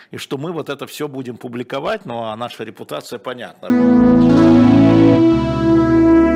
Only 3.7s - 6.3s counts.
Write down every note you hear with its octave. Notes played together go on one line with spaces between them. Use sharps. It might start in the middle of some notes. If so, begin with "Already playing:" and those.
Already playing: A2 B3
E3
A1
A1 B3
C#4
A2 E4
E3
A1
A1
B2
C#2
B2
C#2
B2
C#2